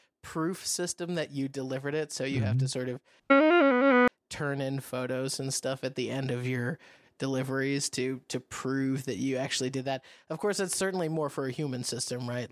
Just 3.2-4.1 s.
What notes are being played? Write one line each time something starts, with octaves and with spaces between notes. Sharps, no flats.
C#4
D#4
F4
C#4
B3
C#4
B3